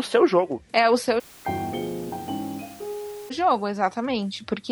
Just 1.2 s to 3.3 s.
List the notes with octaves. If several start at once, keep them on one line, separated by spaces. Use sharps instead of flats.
G1 E2 F#4 G5 G6 C7
D2 B2 F3 G#4 C#7 G7
F#1 G5
G#2 E3 C#4 G5 F#7
F5 D#7
G#4